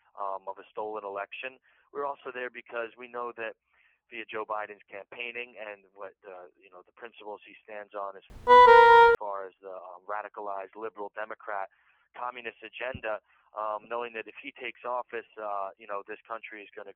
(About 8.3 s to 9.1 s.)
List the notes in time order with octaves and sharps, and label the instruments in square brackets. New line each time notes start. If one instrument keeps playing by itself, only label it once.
[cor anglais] B4
A#4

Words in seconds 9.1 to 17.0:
far as the um, radicalized liberal Democrat communist agenda, um, knowing that if he takes office, uh, you know this country is going to